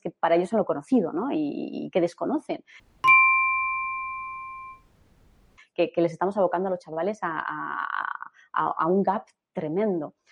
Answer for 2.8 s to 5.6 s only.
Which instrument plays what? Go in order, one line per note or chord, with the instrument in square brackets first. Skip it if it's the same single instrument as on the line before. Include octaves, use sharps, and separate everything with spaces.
[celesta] C6 D7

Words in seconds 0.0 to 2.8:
que para ellos son lo conocido, ¿no? Y, que desconocen,